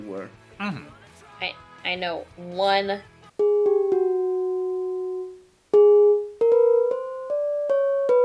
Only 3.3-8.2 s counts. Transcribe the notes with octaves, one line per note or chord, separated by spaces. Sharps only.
G#4
G4
F#4
G#4
A#4
B4
C5
D5
C#5
B4